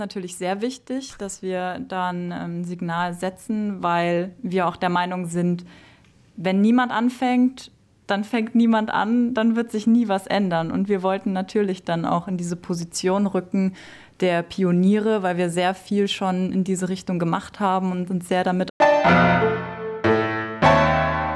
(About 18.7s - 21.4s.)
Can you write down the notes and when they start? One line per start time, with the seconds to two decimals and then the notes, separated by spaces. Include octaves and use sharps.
18.80 D4 D#5 G5 A5
19.04 B1 F2 B2
19.41 A3
20.04 A2 A3
20.62 D#2 C4 C#5 E5 A5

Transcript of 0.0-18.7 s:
natürlich sehr wichtig, dass wir da ein ähm, Signal setzen, weil wir auch der Meinung sind, wenn niemand anfängt, dann fängt niemand an, dann wird sich nie was ändern. Und wir wollten natürlich dann auch in diese Position rücken der Pioniere, weil wir sehr viel schon in diese Richtung gemacht haben und uns sehr damit